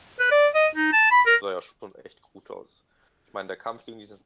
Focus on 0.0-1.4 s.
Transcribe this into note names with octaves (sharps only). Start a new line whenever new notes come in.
B4
D5
D#5
D#4
A5
B5
A#4